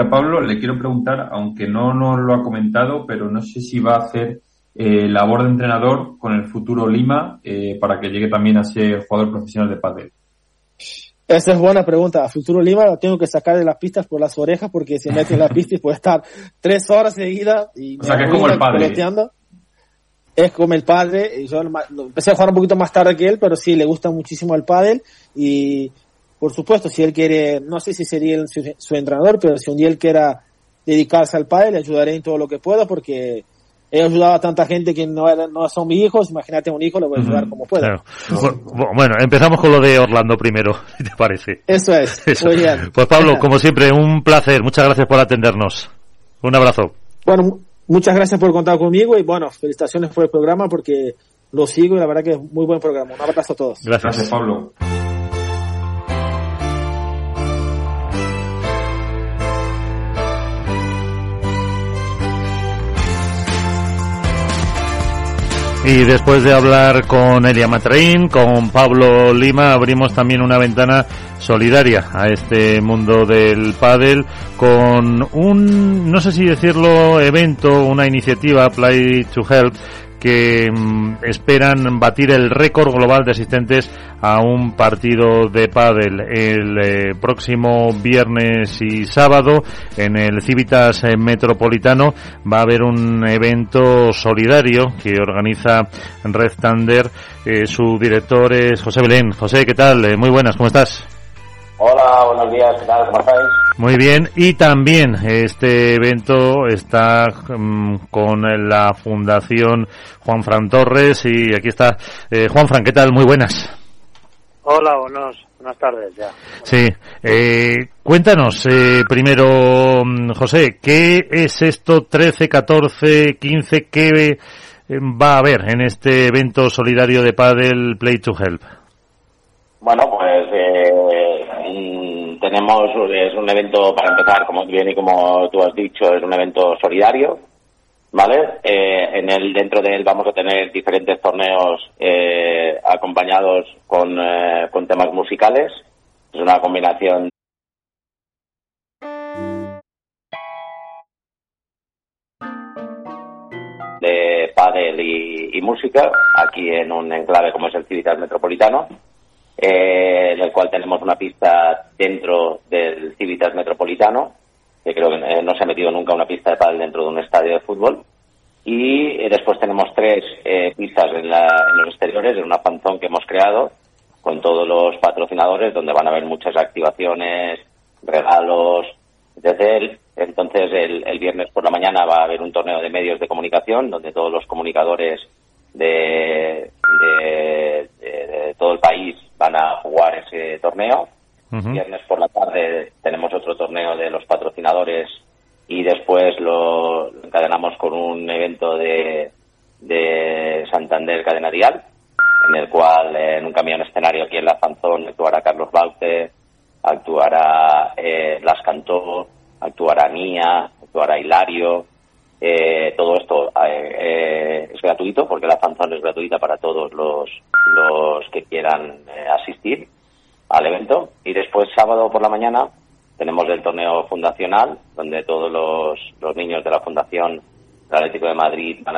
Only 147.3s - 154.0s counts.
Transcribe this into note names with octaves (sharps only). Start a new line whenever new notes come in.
D4
G2 E4
E5 G5 G#5 B5 C#6
A#3 C4 D4 D#6 G6 A6
A3 A#3 D5
E3 D#4 F#5 A#5 C#6
B2 F3 B6 G7
F5 G5 D#6 B6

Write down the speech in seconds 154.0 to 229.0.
de pádel y, música, aquí en un enclave como es el Civitas Metropolitano, en el cual tenemos una pista dentro del Civitas Metropolitano, que creo que no se ha metido nunca una pista de pádel dentro de un estadio de fútbol y eh, después tenemos tres eh, pistas en, los exteriores, en una panzón que hemos creado con todos los patrocinadores, donde van a haber muchas activaciones, regalos, etc. Entonces, el, viernes por la mañana va a haber un torneo de medios de comunicación, donde todos los comunicadores de, todo el país van a jugar ese torneo. Viernes por la tarde tenemos otro torneo de los patrocinadores y después lo encadenamos con un evento de, de Santander Cadena Dial, en el cual en un camión escenario aquí en La Fanzón actuará Carlos Baute, actuará eh, Las Cantó, actuará Mía, actuará Hilario. Eh, todo esto eh, es gratuito porque la fanzón es gratuita para todos los, los que quieran asistir al evento. Y después, sábado por la mañana, tenemos el torneo fundacional, donde todos los, niños de la Fundación Atlético de Madrid van